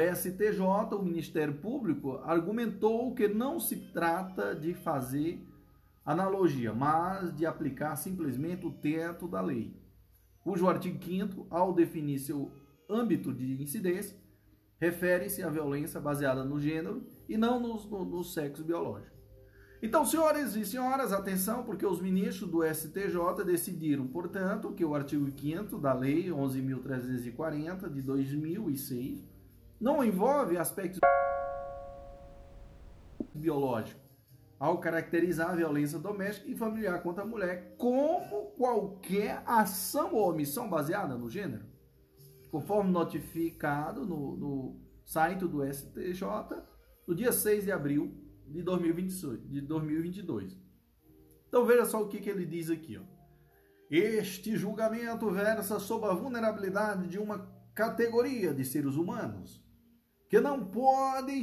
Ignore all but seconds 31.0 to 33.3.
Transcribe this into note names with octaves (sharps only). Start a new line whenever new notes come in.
C#5 F5 F#5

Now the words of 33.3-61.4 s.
biológicos, ao caracterizar a violência doméstica e familiar contra a mulher como qualquer ação ou omissão baseada no gênero, conforme notificado no, no site do STJ no dia 6 de abril de 2022. Então veja só o que, que ele diz aqui. Ó. Este julgamento versa sobre a vulnerabilidade de uma categoria de seres humanos que não podem